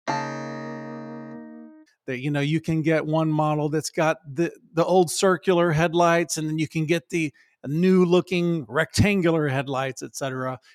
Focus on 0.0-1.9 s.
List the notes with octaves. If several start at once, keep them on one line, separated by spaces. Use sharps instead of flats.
C#3 A#3 D#4 F5 A5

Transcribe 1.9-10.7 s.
that you know you can get one model that's got the the old circular headlights and then you can get the new looking rectangular headlights etc